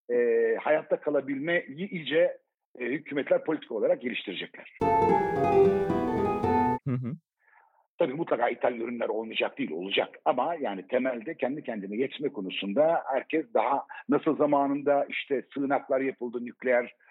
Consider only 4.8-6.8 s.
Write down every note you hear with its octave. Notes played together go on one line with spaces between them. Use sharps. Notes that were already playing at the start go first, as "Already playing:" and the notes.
C#3 A4
A4
E3 G3 G#4
C#3 G4
G#4
G4
E3 G3
B2 E4
A4
G#3 G4
G#4
B2 A4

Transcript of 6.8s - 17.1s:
Hı hı. Tabii mutlaka ithal ürünler olmayacak değil, olacak. Ama yani temelde kendi kendine yetme konusunda herkes daha nasıl zamanında işte sığınaklar yapıldı, nükleer